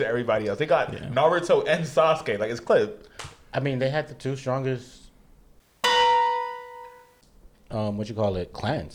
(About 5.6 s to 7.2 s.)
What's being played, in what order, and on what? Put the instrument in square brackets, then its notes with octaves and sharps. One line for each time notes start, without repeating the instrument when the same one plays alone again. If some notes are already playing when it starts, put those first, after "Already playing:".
[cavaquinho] B4 A#5 B5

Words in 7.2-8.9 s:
um, what you call it, clans.